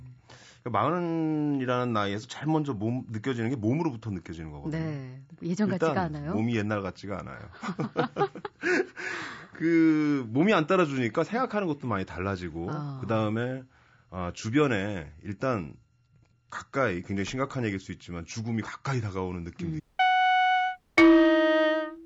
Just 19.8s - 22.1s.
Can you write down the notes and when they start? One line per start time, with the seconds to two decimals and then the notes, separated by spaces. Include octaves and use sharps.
20.00 F#5
20.98 D#4 E4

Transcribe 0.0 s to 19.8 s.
음. 그러니까 마흔이라는 나이에서 제일 먼저 몸 느껴지는 게 몸으로부터 느껴지는 거거든요. 네. 예전 같지가 않아요. 몸이 옛날 같지가 않아요. 그 몸이 안 따라주니까 생각하는 것도 많이 달라지고 아. 그 다음에 아, 주변에 일단 가까이 굉장히 심각한 얘기일 수 있지만 죽음이 가까이 다가오는 느낌도 음.